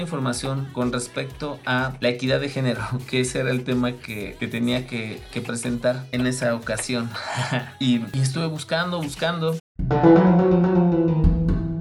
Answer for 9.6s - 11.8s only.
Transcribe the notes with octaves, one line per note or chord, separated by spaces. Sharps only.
C3
D3
E3
F#3
F3
F#3
F3
F#3
F3
E3
D#3
E3
E3